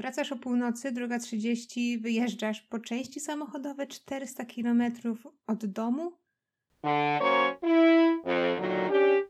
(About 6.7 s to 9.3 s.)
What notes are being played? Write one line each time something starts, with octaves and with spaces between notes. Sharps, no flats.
D3
F#3 A#3 C#4 C5 C#5
E4
F2
A#2 D3 D#3 F#3
C#4 D4 G4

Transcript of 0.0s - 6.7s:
Wracasz o północy, druga 30, wyjeżdżasz po części samochodowe 400 kilometrów od domu.